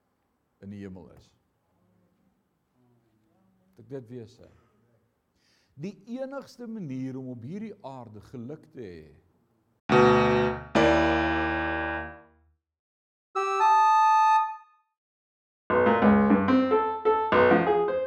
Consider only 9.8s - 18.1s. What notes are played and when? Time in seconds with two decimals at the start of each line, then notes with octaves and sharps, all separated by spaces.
9.89 D2 B2
10.75 D#2 A#3 E4 D5
13.36 G4 E6
13.60 A5 D#6
15.70 B1
15.86 A#2
16.02 C#2
16.30 G2
16.48 C4
16.71 A4
17.05 A4
17.32 B1
17.51 F3
17.67 G#4
17.88 C5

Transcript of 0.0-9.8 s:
in die hemel is. Dit dit wees hy. Die enigste manier om op hierdie aarde geluk te hê